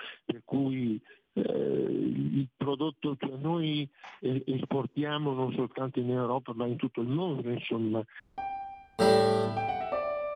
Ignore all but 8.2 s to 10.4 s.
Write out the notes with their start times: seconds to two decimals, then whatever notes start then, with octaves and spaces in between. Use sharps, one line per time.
8.38 G5
8.99 A2 G3 D4 E5
9.57 G5
9.68 F#5
9.81 E5
9.92 D5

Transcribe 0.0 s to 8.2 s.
per cui eh, il prodotto che noi esportiamo non soltanto in Europa ma in tutto il mondo, insomma,